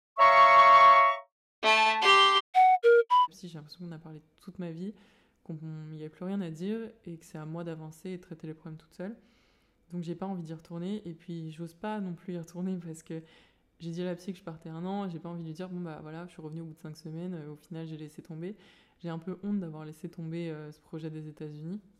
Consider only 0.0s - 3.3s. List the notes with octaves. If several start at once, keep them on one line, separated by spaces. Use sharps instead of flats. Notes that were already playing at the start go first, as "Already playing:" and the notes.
C#5 E5 F5 A#5 C#6
A3 A5
G4 C6
F#5
A#4
B5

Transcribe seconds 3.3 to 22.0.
psy. J'ai l'impression qu'on a parlé toute ma vie, qu'il n'y a plus rien à dire et que c'est à moi d'avancer et de traiter les problèmes toute seule. Donc, j'ai pas envie d'y retourner. Et puis, j'ose pas non plus y retourner parce que j'ai dit à la psy que je partais un an. J'ai pas envie de lui dire, bon, bah voilà, je suis revenue au bout de cinq semaines. Au final, j'ai laissé tomber. J'ai un peu honte d'avoir laissé tomber euh, ce projet des États-Unis